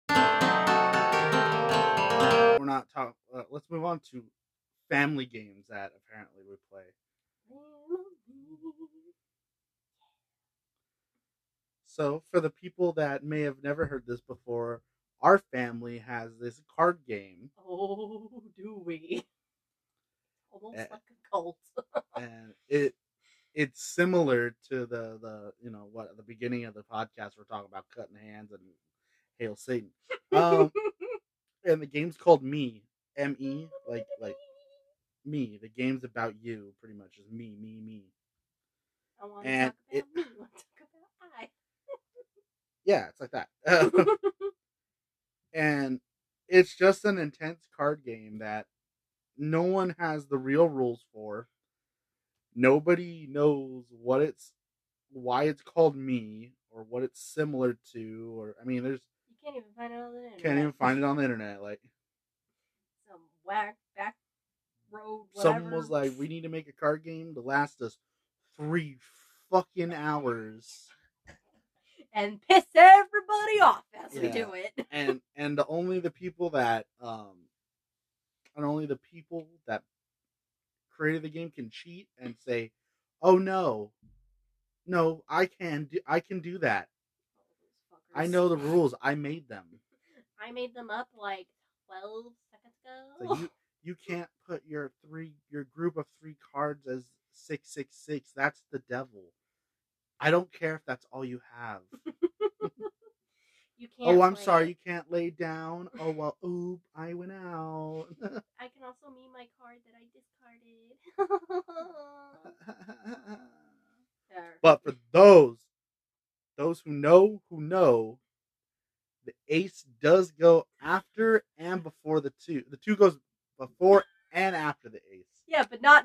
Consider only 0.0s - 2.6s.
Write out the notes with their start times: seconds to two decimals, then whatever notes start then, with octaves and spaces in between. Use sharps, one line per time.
0.09 D4
0.15 C3 A3 C4
0.41 F#3 C4 D#4
0.67 A3 F#4 A4
0.93 C3 F#4 A4
1.12 G4 A#4
1.19 D#3
1.32 A3 C4
1.45 G3
1.52 A#3
1.69 C3 A3 C4
1.97 G3
2.10 A#3
2.20 C3 C4
2.31 A#3